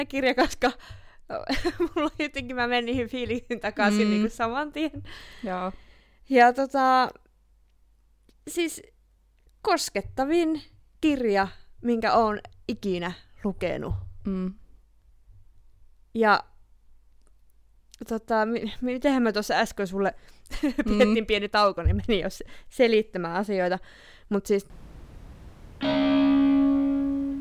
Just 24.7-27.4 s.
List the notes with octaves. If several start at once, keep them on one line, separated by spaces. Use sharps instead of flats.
C#4 D#5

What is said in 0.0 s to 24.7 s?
kirja, koska mulla jotenkin mä menin niihin fiiliin takaisin Mm. mm. niin kuin saman tien. Joo. Ja tota, siis koskettavin kirja, minkä oon ikinä lukenut. Mm. Ja tota, mi- mitenhän mä tuossa äsken sulle pidettiin pieni tauko, niin meni jo se- selittämään asioita. Mutta siis